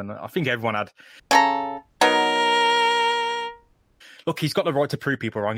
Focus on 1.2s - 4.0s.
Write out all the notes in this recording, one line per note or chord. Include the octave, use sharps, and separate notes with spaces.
C#3 A4 A#5
F#3 B3 D#4 A#4